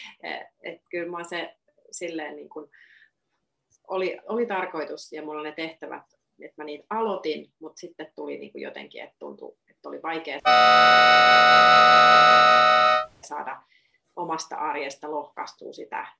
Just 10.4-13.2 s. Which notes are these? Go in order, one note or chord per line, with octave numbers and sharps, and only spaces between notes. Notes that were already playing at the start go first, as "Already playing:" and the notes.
D#5 F#5 E6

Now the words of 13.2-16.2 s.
saada omasta arjesta lohkaistua sitä.